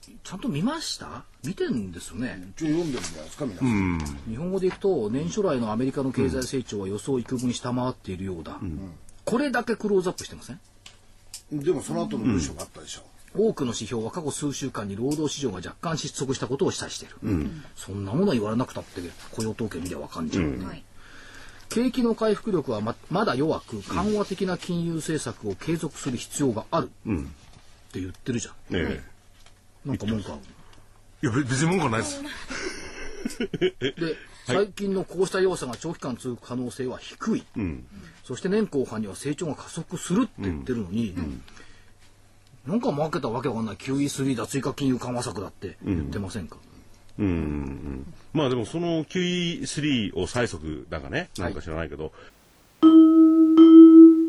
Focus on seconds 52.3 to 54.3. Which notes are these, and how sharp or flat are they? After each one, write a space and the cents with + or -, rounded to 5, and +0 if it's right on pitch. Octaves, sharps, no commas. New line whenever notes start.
E4 -45
E4 -25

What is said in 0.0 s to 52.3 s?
ちゃんと見ました？見てんですよね、一応読んでるんじゃないですか、皆さん。日本語でいくと年初来のアメリカの経済成長は予想幾分下回っているようだ、これだけクローズアップしてません？でもその後の文章があったでしょ。多くの指標は過去数週間に労働市場が若干失速したことを示唆している、そんなものは言われなくたって雇用統計見りゃ分かんじゃう、はい。景気の回復力はままだ弱く緩和的な金融政策を継続する必要がある、って言ってるじゃん。ねなんか文句あるえいや別に文句はないです。で、最近のこうした弱さが長期間続く可能性は低い、そして年後半には成長が加速するって言ってるのに、なんかマーケットはわけわかんない QE3 だ。追加金融緩和策だって言ってませんか、まあでもその QE3 を催促だかね、なんか知らないけど、